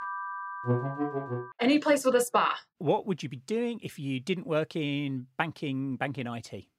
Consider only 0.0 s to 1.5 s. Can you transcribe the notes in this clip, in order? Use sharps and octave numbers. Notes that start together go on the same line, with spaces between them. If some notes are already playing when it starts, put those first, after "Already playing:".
Already playing: B5 D6 G6
B2
C#3
D3
C#3
B2